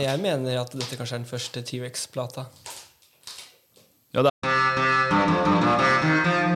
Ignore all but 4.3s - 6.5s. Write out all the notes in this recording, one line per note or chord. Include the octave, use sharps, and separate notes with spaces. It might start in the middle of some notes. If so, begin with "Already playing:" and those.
C3
C3
G2
F2
G2
A#2
C3
D#3
F3